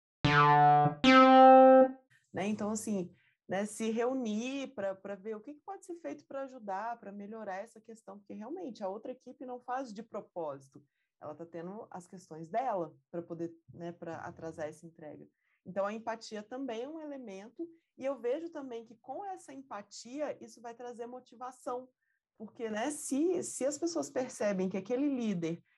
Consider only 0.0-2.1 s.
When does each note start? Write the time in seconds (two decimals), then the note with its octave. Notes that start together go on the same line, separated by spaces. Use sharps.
0.25 D3
1.04 C4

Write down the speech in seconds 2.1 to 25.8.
Né? Então, assim, né, se reunir para ver o que, que pode ser feito para ajudar, para melhorar essa questão, porque realmente a outra equipe não faz de propósito, ela está tendo as questões dela para poder, né, para atrasar essa entrega. Então, a empatia também é um elemento, e eu vejo também que com essa empatia, isso vai trazer motivação, porque né, se, se as pessoas percebem que aquele líder